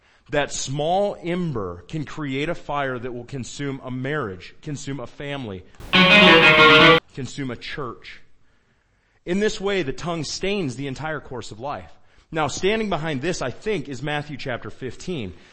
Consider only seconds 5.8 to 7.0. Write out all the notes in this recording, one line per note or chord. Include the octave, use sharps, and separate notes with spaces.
F#3
G#3
F#3
E3
D#3
D#3
D#3
E3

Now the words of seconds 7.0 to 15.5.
consume a church. In this way, the tongue stains the entire course of life. Now, standing behind this, I think, is Matthew chapter 15.